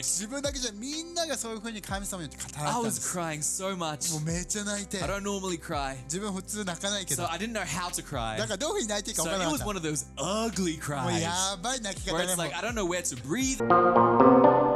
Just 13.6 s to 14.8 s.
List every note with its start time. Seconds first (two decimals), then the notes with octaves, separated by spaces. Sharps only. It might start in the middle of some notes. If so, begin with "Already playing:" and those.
Already playing: A#2 A#3 A#4
13.70 F3
13.96 A#2
14.20 C3 B3 B4
14.44 D4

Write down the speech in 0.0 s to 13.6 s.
自分だけじゃみんながそういう風に神様によって語られ I たんで was す crying so much. もうめっちゃ泣いて I don't normally cry, 自分普通泣かないけど so I didn't know how to cry. だからどういう風に泣いていいか So 分からな it か was った one of those ugly もう cries やばい泣き where 方で it's も like I don't know where to breathe